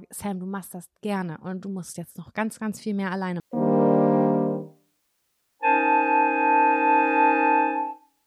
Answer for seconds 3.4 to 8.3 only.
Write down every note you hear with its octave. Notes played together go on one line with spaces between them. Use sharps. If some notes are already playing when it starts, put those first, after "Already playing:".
D#3 G3 A#3 D4 D#4 C5
C#4 D#4 A#4 C5 G#5 A5